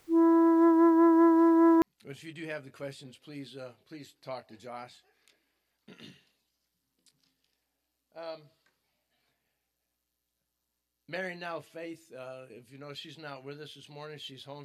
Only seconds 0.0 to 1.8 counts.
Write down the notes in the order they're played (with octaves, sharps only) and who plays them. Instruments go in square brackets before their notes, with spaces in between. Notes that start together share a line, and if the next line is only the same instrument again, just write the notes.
[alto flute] E4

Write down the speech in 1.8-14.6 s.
if you do have the questions, please please talk to Josh. um, Mary now Faith, uh, if you know she's not with us this morning, she's home.